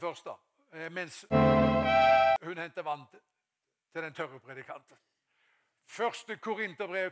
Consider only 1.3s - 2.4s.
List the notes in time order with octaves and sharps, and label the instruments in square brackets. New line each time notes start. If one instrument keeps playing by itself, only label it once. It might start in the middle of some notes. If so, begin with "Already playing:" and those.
Already playing: [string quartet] E2 D3 A3 C4 C5 E5
E5 G5